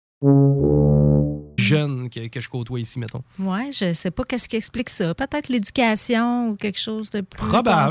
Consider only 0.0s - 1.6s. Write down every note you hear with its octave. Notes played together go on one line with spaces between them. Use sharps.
C#3
D2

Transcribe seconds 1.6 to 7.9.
jeune que, que je côtoie ici, mettons. Oui, je sais pas qu'est-ce qui explique ça. Peut-être l'éducation ou quelque chose de plus Probable.